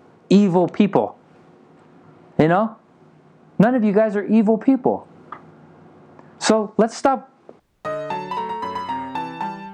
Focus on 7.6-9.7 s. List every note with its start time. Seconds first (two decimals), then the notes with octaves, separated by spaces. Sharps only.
7.85 D3 D#5
8.10 F#3 A5
8.31 B5
8.37 A3 A#5
8.49 A#5
8.62 F#2 B5
8.75 B5
8.88 C3 A#5
9.15 E3 A5
9.41 G3 A5